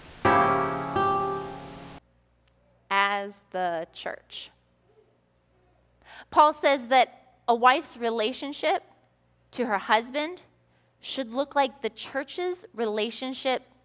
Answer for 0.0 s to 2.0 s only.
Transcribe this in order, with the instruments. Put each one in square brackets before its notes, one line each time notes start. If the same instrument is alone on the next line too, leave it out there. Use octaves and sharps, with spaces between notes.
[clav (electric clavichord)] C#3 F3 A#3 C#4 E4 [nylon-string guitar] G4
[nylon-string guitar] G4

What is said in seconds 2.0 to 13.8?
as the church. Paul says that a wife's relationship to her husband should look like the church's relationship